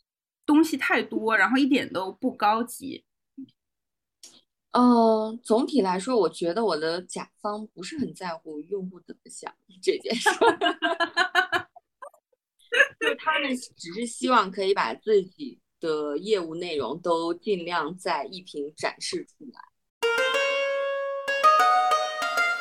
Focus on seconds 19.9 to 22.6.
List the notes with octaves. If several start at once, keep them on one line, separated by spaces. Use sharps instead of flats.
A#4
C5
C#5
C#5
D#5
F#5
D#5
F5
F5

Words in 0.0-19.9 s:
东西太多，然后一点都不高级。嗯，总体来说，我觉得我的甲方不是很在乎用户怎么想这件事，就他们只是希望可以把自己的业务内容都尽量在一屏展示出来。